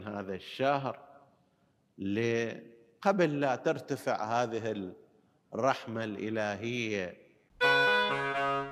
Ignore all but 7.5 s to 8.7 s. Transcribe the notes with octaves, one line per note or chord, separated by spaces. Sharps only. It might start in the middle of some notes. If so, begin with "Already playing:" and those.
C#3 B4
G#3
C#3
C#3